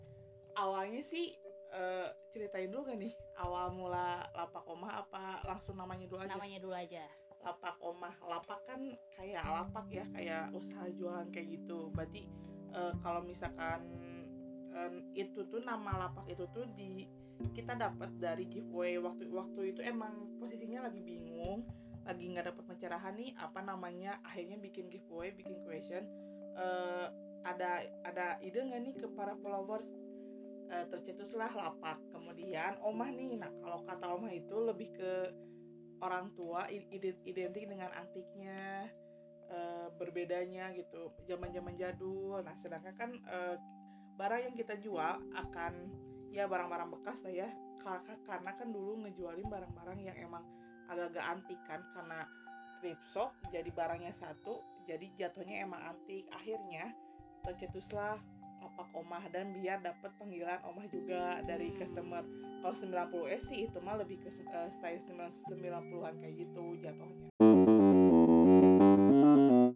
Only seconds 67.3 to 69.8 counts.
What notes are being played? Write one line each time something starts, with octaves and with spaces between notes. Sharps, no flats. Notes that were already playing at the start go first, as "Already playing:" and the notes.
A2
F#2
A2
G2
F#2
E2
E2
F#2
F#2
G2
G2
C#3
D3
C#3
B2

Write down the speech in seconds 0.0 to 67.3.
Awalnya sih uh, ceritain dulu gak nih? Awal mula lapak omah apa? Langsung namanya dulu aja. Namanya dulu aja lapak omah. Lapak kan kayak lapak ya kayak usaha jualan kayak gitu. Berarti uh, kalau misalkan uh, itu tuh nama lapak itu tuh di kita dapat dari giveaway. Waktu waktu itu emang posisinya lagi bingung lagi nggak dapat pencerahan nih apa namanya akhirnya bikin giveaway bikin question. Uh, ada ada ide nggak nih ke para followers? Uh, tercetuslah lapak. Kemudian omah nih nah kalau kata omah itu lebih ke orang tua identik dengan antiknya uh, berbedanya gitu zaman-zaman jadul. Nah sedangkan kan uh, barang yang kita jual akan ya barang-barang bekas lah ya karena kan dulu ngejualin barang-barang yang emang agak-agak antik kan karena thrift jadi barangnya satu jadi jatuhnya emang antik. Akhirnya tercetuslah apa omah dan biar dapat panggilan omah juga dari hmm. customer. Kalau 90 S sih itu mah lebih ke uh, style 90-an kayak gitu jatuhnya.